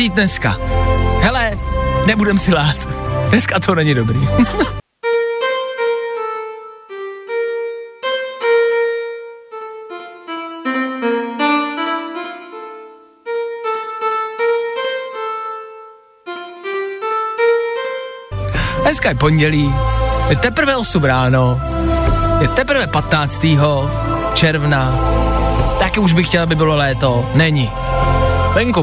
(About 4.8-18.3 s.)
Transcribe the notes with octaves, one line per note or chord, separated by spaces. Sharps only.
A#4
C5
A#4
A4
G4
A#4
C5
A#4
A4
F4
E4
C4
A#3
D4
E4
F4
A4
A#4
A4
A4
A#4
C5
A4
F4
G4
A4
A#4
C5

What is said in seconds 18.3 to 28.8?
dneska je pondělí, je teprve 8 ráno, je teprve 15. června, taky už bych chtěl, aby bylo léto. Není. Venku